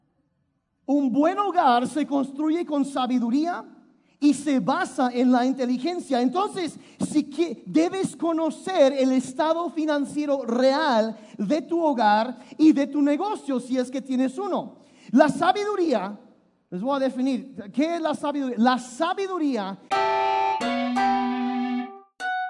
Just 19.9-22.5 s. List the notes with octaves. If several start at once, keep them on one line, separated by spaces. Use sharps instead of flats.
G4 D#5 E5 G5 A5
B3 C#5 F5
G4 G5 B5
F#5